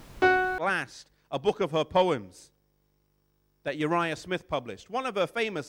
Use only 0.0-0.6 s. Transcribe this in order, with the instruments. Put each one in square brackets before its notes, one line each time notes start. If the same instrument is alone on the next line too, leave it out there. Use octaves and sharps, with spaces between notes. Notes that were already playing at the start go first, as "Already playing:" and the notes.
[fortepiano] F#4 F#5